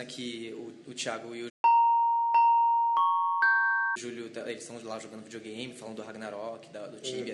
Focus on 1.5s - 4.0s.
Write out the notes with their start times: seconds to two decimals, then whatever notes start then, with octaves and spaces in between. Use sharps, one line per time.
1.64 A#5
2.34 A#5
2.97 C#6
3.42 G6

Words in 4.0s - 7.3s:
Júlio, tá- eles estão lá jogando videogame, falando do Ragnarok, da- do Tibia